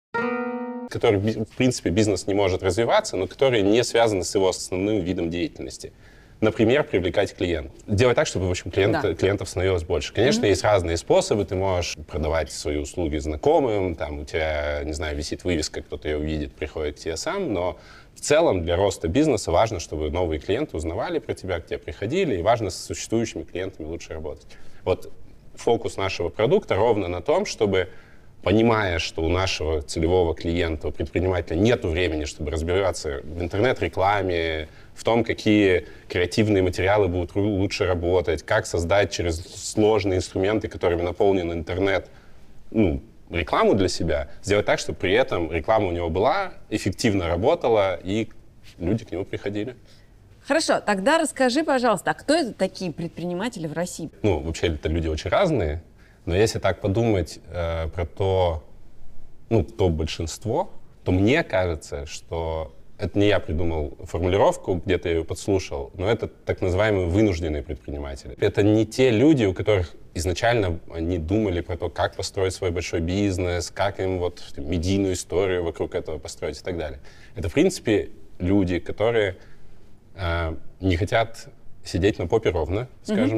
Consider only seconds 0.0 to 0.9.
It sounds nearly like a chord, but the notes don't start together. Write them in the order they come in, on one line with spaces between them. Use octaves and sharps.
A#4 A#3 B3